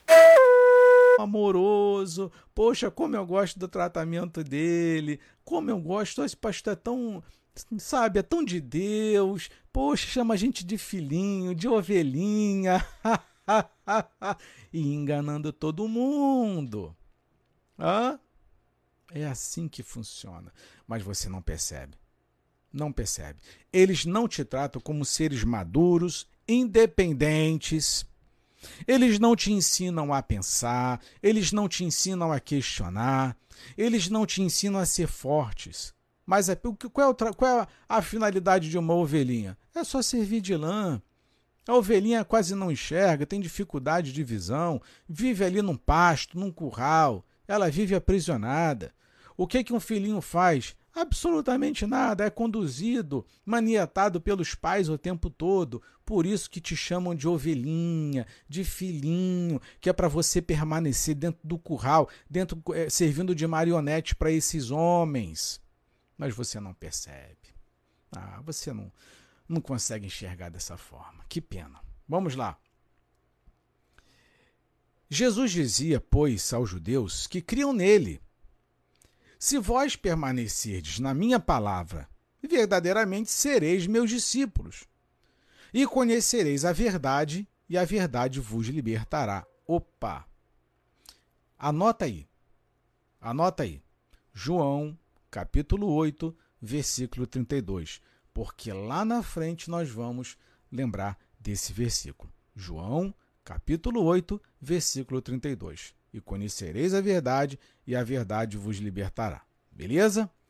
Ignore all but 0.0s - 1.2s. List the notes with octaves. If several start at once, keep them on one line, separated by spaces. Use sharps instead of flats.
E5
C5
B4